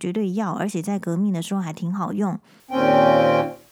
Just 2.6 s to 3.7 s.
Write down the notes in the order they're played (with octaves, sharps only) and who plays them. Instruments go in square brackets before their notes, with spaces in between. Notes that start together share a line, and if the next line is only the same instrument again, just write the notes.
[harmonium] D#2 A#2 C4 C#4 G5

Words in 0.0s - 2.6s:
绝对要，而且在革命的时候还挺好用